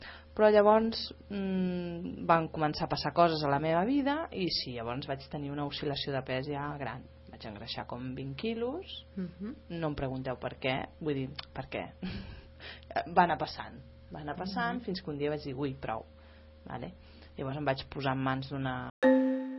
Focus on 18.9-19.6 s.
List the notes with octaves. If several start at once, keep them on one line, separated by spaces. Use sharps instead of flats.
C4 C5